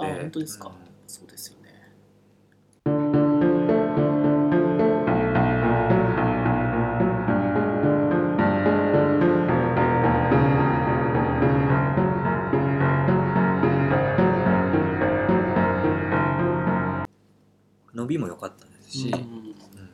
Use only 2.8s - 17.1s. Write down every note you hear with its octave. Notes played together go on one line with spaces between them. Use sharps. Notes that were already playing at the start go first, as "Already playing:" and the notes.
D3
D3
F3
A3
D3
D3
F3
A3
B1
B1
A#2
F#3
B1
B1
A#2
F#3
G2
G#3
D3
F3
G2
G#3
D3
F3
E1
E1
D#2
C#3
E1
E1
D#2
C#3
F#1
F#3
F#2
C#3
F#1
F#3
F#2
C#3
G#1
F#3
F#2
D#3
G#1
F#3
F#2
D#3
F#1
F3
F#2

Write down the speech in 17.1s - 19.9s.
伸びも良かったですし、うんうん